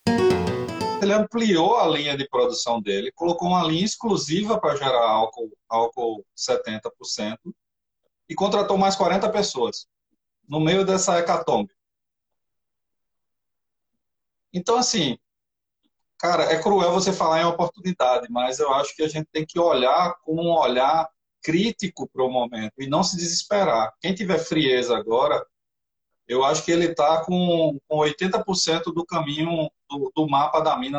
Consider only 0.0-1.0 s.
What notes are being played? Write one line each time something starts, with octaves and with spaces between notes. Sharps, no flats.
A#3
F#4
F2
B2
E4
A4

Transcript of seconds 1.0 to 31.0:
Ele ampliou a linha de produção dele, colocou uma linha exclusiva para gerar álcool, álcool 70% e contratou mais 40 pessoas no meio dessa hecatombe. Então, assim, cara, é cruel você falar em oportunidade, mas eu acho que a gente tem que olhar com um olhar crítico para o momento e não se desesperar. Quem tiver frieza agora, eu acho que ele está com, com 80% do caminho do, do, mapa da mina